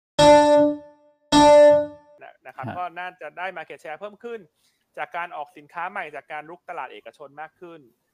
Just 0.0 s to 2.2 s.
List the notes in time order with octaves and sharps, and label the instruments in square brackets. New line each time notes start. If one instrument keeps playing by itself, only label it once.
[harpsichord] D4
D4